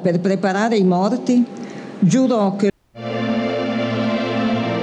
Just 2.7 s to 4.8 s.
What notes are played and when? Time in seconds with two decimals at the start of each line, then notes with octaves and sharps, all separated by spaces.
2.93 A#2 A3 C4 D5 F5
3.71 C5 E5
4.49 A2 F3 C4 A#4 D5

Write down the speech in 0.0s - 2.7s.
per preparare i morti giurò che